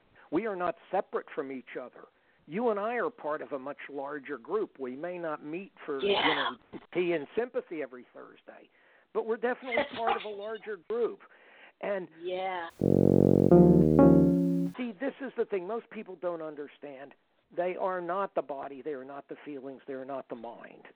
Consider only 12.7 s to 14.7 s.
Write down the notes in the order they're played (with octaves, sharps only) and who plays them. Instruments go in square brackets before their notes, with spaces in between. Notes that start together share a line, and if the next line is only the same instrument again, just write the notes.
[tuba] F#1
[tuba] D#2 [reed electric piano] F3 F#3
[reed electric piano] F3 C#4